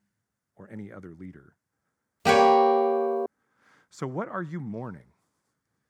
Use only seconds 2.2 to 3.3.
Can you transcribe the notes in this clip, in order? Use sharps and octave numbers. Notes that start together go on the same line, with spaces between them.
A#3 G4 B4 C#5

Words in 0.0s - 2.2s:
or any other leader.